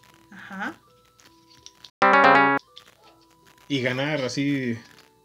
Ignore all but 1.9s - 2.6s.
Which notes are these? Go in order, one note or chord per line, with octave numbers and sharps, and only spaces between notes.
G3 C4
C#4
C#3 C4
C#4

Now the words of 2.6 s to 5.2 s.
y ganar así.